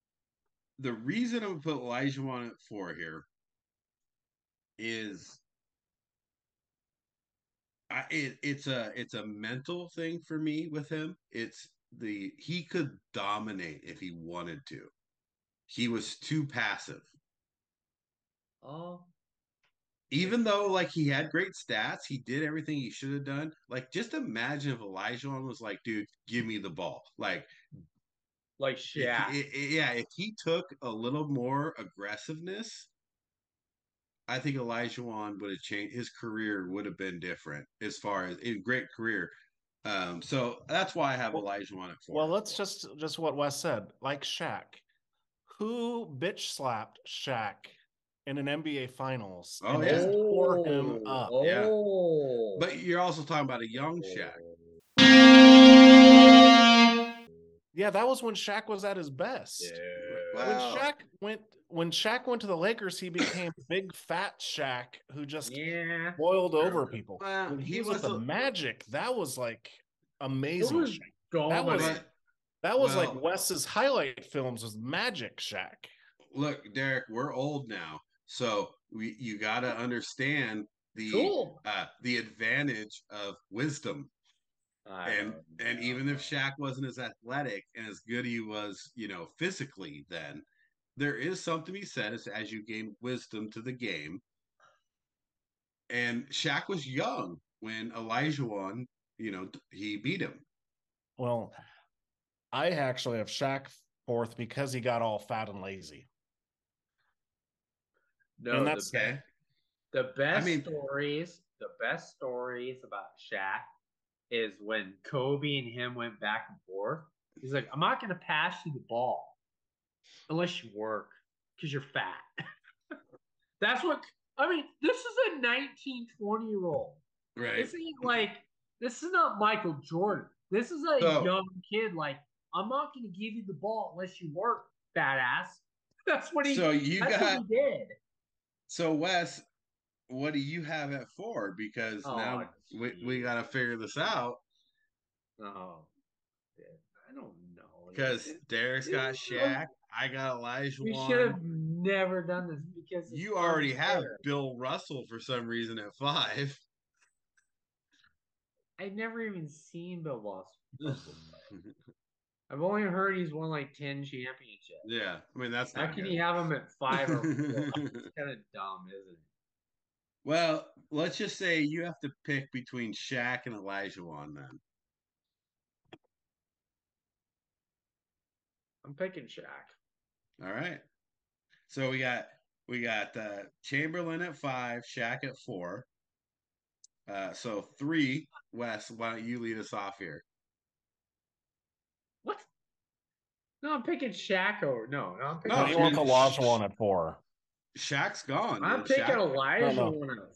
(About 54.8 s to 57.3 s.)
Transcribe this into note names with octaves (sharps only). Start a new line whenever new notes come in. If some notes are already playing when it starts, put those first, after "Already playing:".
A#3 C4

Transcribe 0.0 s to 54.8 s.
the reason I'm gonna put Olajuwon at four here is I it, it's a it's a mental thing for me with him. It's the he could dominate if he wanted to. He was too passive. Oh, even though like he had great stats, he did everything he should have done. Like, just imagine if Elijah was like, "Dude, give me the ball." Like, like if Shaq. he- yeah, if he took a little more aggressiveness, I think Elijah would have changed. His career would have been different as far as a great career. Um, so that's why I have Olajuwon at four. Well, let's just just what Wes said. Like Shaq, who bitch slapped Shaq in an NBA Finals Oh, and yeah. just tore him oh. up? Oh. Yeah. Oh, but you're also talking about a young Shaq.